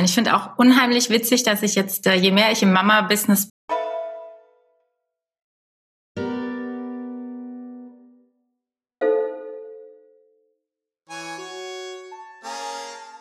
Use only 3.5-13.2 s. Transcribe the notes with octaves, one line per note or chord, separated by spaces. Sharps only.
A4 B4 E5 F5
B3 G4 A#4 D5
D#4 A4 C5 F5
E3 C#5 G#5
F#4 C#5
A5
A#3 C#4 G#4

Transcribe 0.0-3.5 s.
Und ich finde auch unheimlich witzig, dass ich jetzt, äh, je mehr ich im Mama-Business